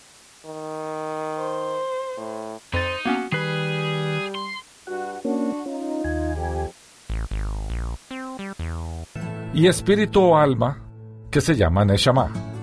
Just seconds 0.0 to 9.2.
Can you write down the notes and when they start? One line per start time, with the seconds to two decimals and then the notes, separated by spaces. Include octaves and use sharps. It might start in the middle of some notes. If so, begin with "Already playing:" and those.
0.45 D#3
1.38 C5
2.17 A2
2.74 F2 D#4 C5 A6
3.06 A#3 B3 C#4 F#4
3.32 D#3 G3 G#4 B4 C7
4.35 C6
4.87 G2 F#4 F#5
5.25 A#3 C#4 D4 F#4
5.66 C#4 D#4 F4
6.04 D#2 G#5
6.34 F2 G4
7.10 A1
7.31 G#1
7.70 A#1
8.11 C4
8.39 G3
8.59 E2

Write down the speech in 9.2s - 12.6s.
y espíritu o alma, que se llama Neshama.